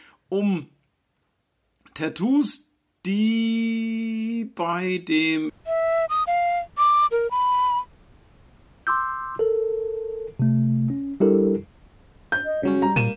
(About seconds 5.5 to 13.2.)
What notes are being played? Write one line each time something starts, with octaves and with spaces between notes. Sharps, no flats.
E5
D#6
F5
D6
A#4
B5
C6 D6 E6 G6
A4 A#4
C3 A3
C#4
G3 D4 E4 G4 A4 A#4
G6
D#5
C#3 F#3 G3 C#4
G3 A#5
A#2 A#3 D#7 E7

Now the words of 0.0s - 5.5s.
um Tattoos, die bei dem,